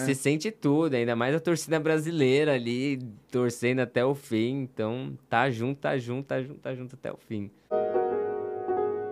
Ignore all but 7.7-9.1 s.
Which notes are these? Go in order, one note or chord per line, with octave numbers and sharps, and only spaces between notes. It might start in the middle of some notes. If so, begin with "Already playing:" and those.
Already playing: F#4 G#4 A#4 D#5
F#4 A#4
G#4
F#4
G#4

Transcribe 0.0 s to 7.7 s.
Você sente tudo, ainda mais a torcida brasileira ali, torcendo até o fim. Então, tá junto, tá junto, tá junto, tá junto até o fim.